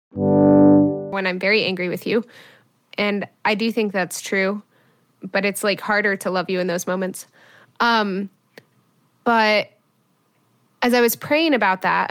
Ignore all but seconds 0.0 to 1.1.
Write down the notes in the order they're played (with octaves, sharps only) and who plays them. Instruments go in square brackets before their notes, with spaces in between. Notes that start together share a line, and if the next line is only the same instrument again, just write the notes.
[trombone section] G2 D3 G3 B3 D4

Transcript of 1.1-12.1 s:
when I'm very angry with you. And I do think that's true, but it's like harder to love you in those moments. Um, but as I was praying about that